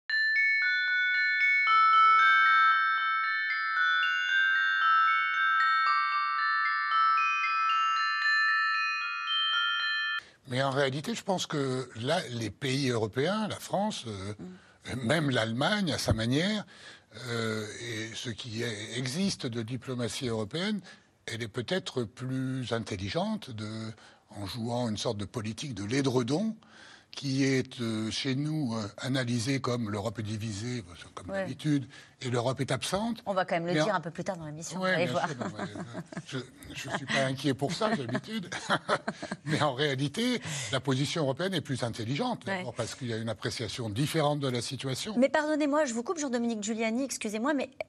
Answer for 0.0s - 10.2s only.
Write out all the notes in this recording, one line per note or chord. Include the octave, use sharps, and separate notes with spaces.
A6
C#7
F#6
F#6
A6
C#7
E6
E6
G6
A#6
E6
E6
A6
C7
F#6
F7
G6
A#6
E6
C#7
G6
A#6
D6
D6
A6
C7
E6
D#7
C7
F7
A6
A6
A#6
D#7
F6
G7
F6
A6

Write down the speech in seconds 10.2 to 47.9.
Mais en réalité, je pense que là, les pays européens, la France, euh, même l'Allemagne, à sa manière, euh, et ce qui existe de diplomatie européenne, elle est peut-être plus intelligente de, en jouant une sorte de politique de l'édredon qui est euh, chez nous euh, analysé comme l'Europe est divisée, comme d'habitude, et l'Europe est absente. On va quand même le dire un peu plus tard dans l'émission. Ouais, je ne suis pas inquiet pour ça, d'habitude. mais en réalité, la position européenne est plus intelligente, parce qu'il y a une appréciation différente de la situation. Mais pardonnez-moi, je vous coupe, Jean-Dominique Giuliani, excusez-moi, mais